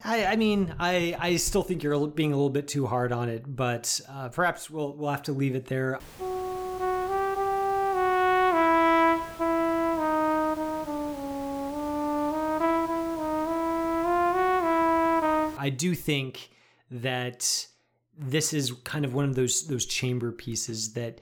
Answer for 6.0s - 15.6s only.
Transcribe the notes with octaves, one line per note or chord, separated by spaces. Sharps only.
F#4
F#4
G4
G4
F#4
E4
E4
D#4
D#4
D4
C#4
D4
D#4
E4
E4
D#4
E4
F4
F#4
E4
D#4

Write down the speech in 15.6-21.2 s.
I do think that this is kind of one of those those chamber pieces that